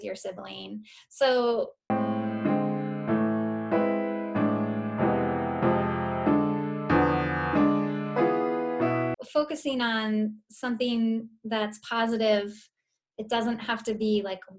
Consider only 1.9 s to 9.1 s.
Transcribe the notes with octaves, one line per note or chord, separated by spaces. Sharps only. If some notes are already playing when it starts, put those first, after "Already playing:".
Already playing: A2 G#3 C4
D3 G#3 C4
A2 E3 A3
G#3 C4 E4 B4
A2 E3 G#3 D4
F2 C3 E3 G#3 B3
F2 C3 F3 G#3
D3 G#3 D4 A4
E2 D3 F3 B3 D4
D3 G#3 D4
E3 B3 F4 G#4 B4
B2 B3 E4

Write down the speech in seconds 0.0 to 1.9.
your sibling. So